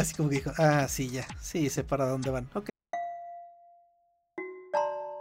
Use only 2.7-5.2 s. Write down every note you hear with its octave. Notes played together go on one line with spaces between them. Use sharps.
F5
F#4
D5 A5 A#5 C6